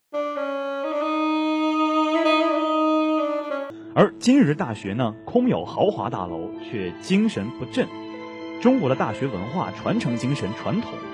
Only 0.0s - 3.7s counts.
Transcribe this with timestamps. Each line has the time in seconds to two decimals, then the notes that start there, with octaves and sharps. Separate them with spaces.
0.14 D4
0.37 C#4
0.84 D#4
0.92 D4
1.02 D#4
2.15 E4
2.24 D#4
2.41 E4
2.51 D4
2.56 D#4
3.19 D4
3.42 D4
3.50 C#4